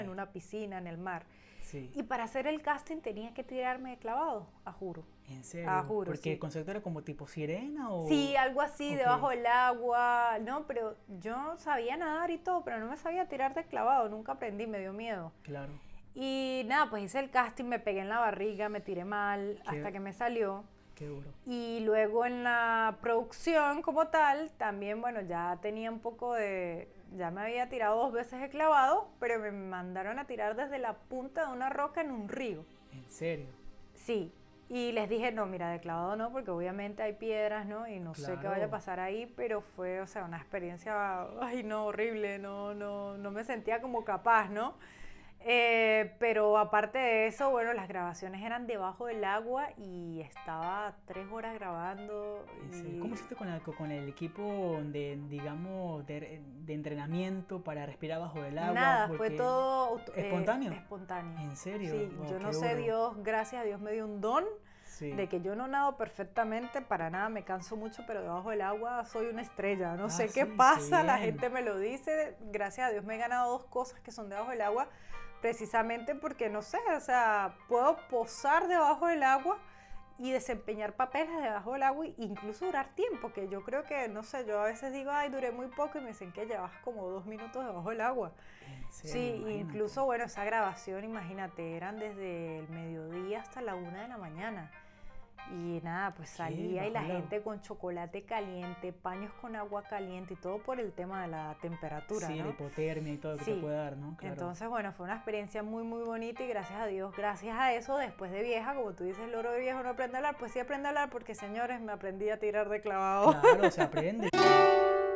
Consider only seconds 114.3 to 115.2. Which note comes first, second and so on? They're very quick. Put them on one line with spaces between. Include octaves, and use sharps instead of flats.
F#4 G4 D5 A4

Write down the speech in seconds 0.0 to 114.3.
En una piscina, en el mar. Y para hacer el casting tenía que tirarme de clavado, a juro. ¿En serio? A juro, Porque el concepto era como tipo sirena o... Sí, algo así, debajo del agua. No, pero yo sabía nadar y todo, pero no me sabía tirar de clavado, nunca aprendí, me dio miedo. Claro. Y nada, pues hice el casting, me pegué en la barriga, me tiré mal, hasta que me salió. Qué duro. Y luego en la producción como tal, también, bueno, ya tenía un poco de, ya me había tirado dos veces el clavado, pero me mandaron a tirar desde la punta de una roca en un río. ¿En serio? Sí. Y les dije, no, mira, de clavado no, porque obviamente hay piedras, ¿no? Y no sé qué vaya a pasar ahí, pero fue, o sea, una experiencia, ay, no, horrible, no, no, no me sentía como capaz, ¿no? Eh, pero aparte de eso, bueno, las grabaciones eran debajo del agua y estaba tres horas grabando. ¿Cómo hiciste con el, con el equipo de, digamos, de, entrenamiento para respirar bajo el agua? Nada, fue todo eh, espontáneo. espontáneo. ¿En serio? Sí, yo no sé, Dios, gracias a Dios me dio un don. De que yo no nado perfectamente, para nada, me canso mucho, pero debajo del agua soy una estrella. No ah, sé qué pasa, la gente me lo dice. Gracias a Dios me he ganado dos cosas que son debajo del agua precisamente porque no sé, o sea, puedo posar debajo del agua y desempeñar papeles debajo del agua e incluso durar tiempo, que yo creo que, no sé, yo a veces digo, ay, duré muy poco y me dicen que llevas como dos minutos debajo del agua. Sí, incluso, bueno, esa grabación, imagínate, eran desde el mediodía hasta la una de la mañana. Y nada, pues salía y la gente con chocolate caliente, paños con agua caliente y todo por el tema de la temperatura. Sí, la hipotermia y todo lo que te puede dar, ¿no? Entonces, bueno, fue una experiencia muy, muy bonita y gracias a Dios, gracias a eso, después de vieja, como tú dices, el loro de viejo no aprende a hablar, pues sí aprende a hablar porque, señores, me aprendí a tirar de clavado. Claro, se aprende.